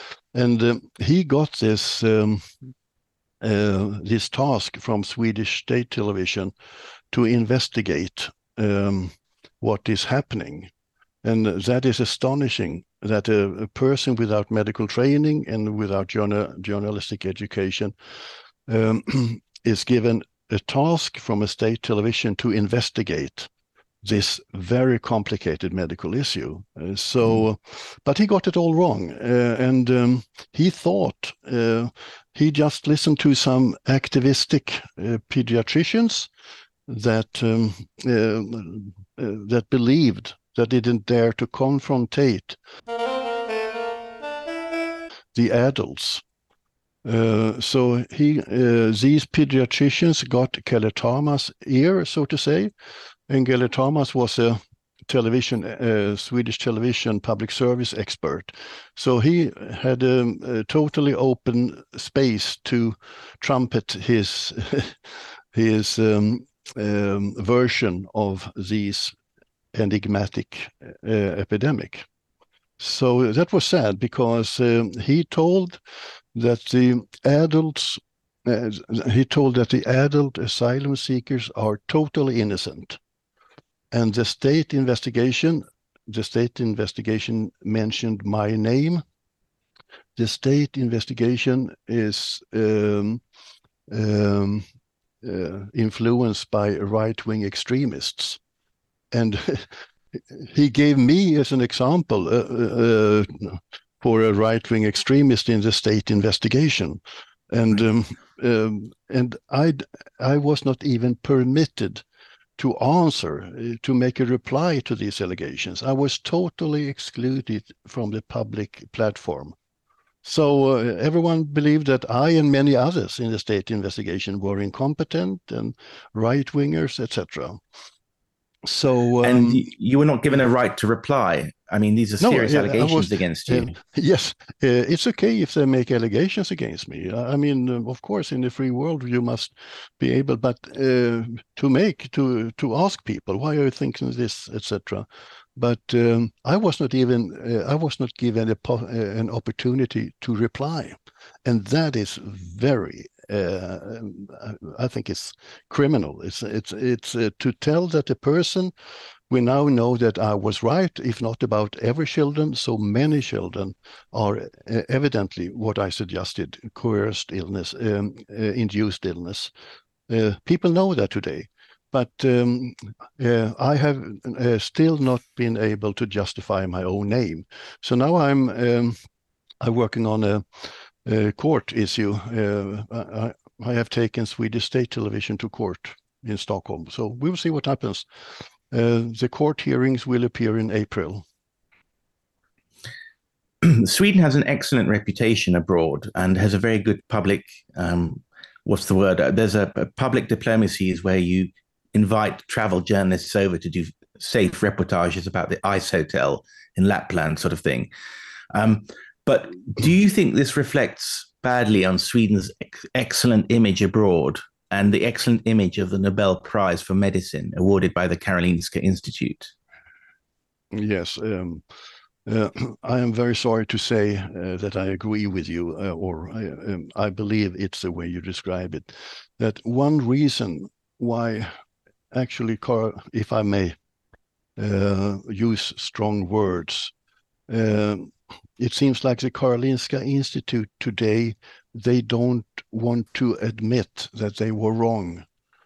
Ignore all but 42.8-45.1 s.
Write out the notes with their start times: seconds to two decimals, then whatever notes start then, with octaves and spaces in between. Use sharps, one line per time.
42.88 A#3
42.98 A#3
43.06 C4
43.24 A#3
43.49 A3
43.74 A#3
44.22 D4
44.47 E4
44.71 E4